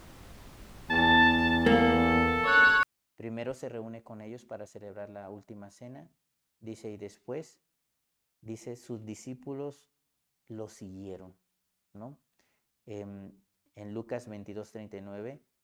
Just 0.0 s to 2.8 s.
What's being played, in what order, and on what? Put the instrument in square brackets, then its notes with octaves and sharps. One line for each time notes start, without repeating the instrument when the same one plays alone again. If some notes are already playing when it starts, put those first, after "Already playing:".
[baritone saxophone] E2 [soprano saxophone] A5
[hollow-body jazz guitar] A#3 [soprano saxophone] A4
[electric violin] C#5 F#6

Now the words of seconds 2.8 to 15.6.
Primero se reúne con ellos para celebrar la última cena, dice, y después, dice, sus discípulos lo siguieron, ¿no? Em, en Lucas 22:39